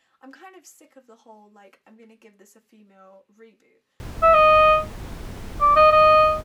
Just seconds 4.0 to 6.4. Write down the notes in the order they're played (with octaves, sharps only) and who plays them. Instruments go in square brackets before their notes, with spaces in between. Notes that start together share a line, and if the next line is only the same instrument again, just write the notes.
[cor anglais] E5
D#5
D5
D#5
D#5